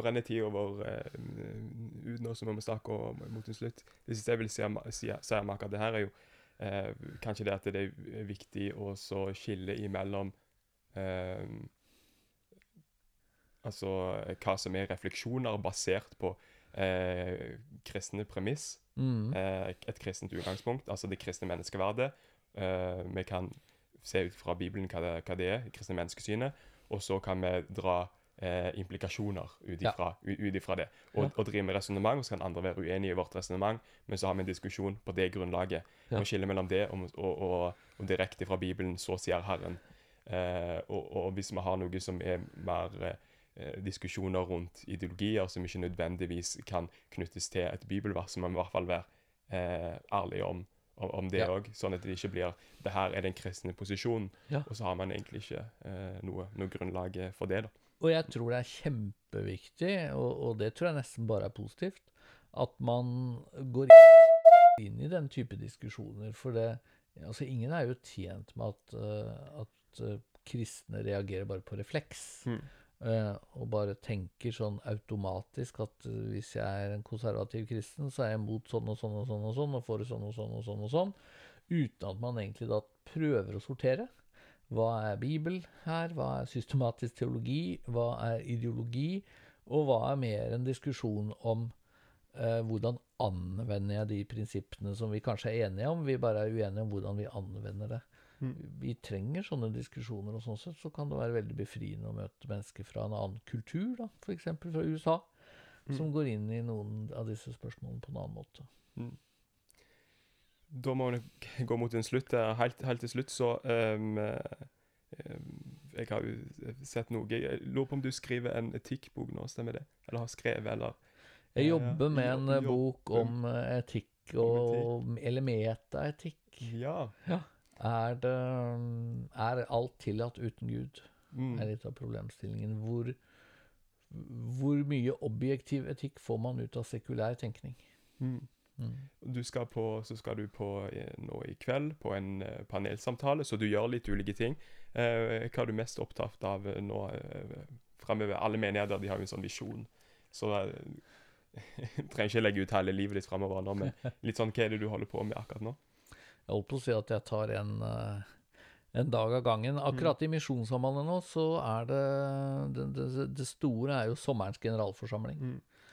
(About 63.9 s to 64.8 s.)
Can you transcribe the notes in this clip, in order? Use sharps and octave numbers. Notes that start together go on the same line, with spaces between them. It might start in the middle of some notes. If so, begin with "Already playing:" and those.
Already playing: E5
E5
F5